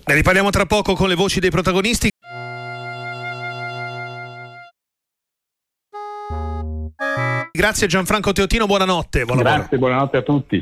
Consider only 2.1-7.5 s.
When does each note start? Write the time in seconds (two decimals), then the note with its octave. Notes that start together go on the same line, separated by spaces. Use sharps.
2.25 B2 F5
5.94 G#4
6.30 D#2
7.00 C#4 D#5 G#5 D6
7.17 B2 E4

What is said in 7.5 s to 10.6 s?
Grazie Gianfranco Teotino, buonanotte. Buon Grazie, buonanotte a tutti.